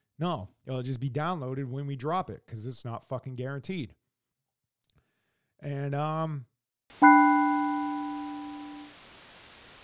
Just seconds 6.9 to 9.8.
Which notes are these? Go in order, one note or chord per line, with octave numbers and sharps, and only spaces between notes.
D4 G5 B5 F#6 C7